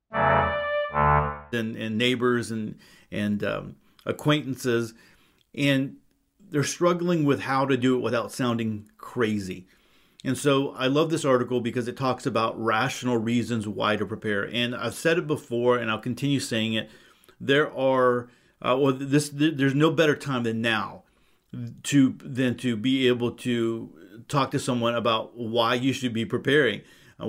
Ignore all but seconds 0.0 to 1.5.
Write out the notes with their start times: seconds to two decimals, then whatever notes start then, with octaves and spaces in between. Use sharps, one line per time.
0.12 E2 C#3 F#3 A3 D5
0.91 D2 D3 A3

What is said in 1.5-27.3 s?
and, and neighbors and and um, acquaintances, and they're struggling with how to do it without sounding crazy. And so I love this article because it talks about rational reasons why to prepare. And I've said it before, and I'll continue saying it. There are, uh, well, this there's no better time than now to than to be able to talk to someone about why you should be preparing. Uh,